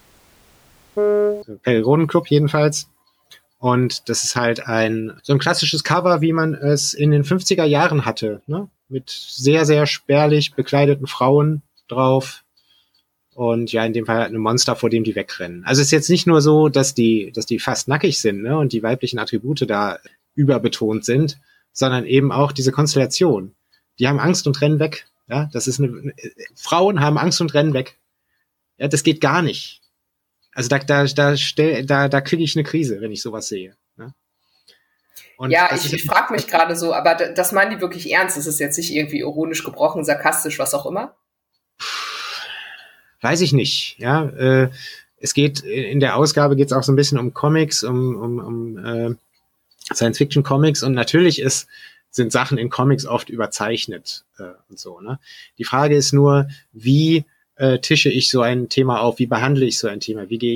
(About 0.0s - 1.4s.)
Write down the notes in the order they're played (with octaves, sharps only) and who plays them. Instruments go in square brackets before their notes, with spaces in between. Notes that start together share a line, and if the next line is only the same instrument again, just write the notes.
[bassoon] G#3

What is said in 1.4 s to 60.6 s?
Periroden Club jedenfalls. Und das ist halt ein, so ein klassisches Cover, wie man es in den 50er Jahren hatte, ne? mit sehr, sehr spärlich bekleideten Frauen drauf. Und ja, in dem Fall halt ein Monster, vor dem die wegrennen. Also es ist jetzt nicht nur so, dass die, dass die fast nackig sind, ne, und die weiblichen Attribute da überbetont sind, sondern eben auch diese Konstellation. Die haben Angst und rennen weg. Ja, das ist eine, Frauen haben Angst und rennen weg. Ja, das geht gar nicht. Also da, da, da, stell, da, da kriege ich eine Krise, wenn ich sowas sehe. Und ja, ich, ich frage mich gerade so, aber das meinen die wirklich ernst? Ist es jetzt nicht irgendwie ironisch gebrochen, sarkastisch, was auch immer? Weiß ich nicht. Ja, äh, es geht in der Ausgabe geht es auch so ein bisschen um Comics, um, um, um äh, Science-Fiction-Comics und natürlich ist sind Sachen in Comics oft überzeichnet äh, und so. Ne? Die Frage ist nur, wie äh, tische ich so ein Thema auf, wie behandle ich so ein Thema, wie gehe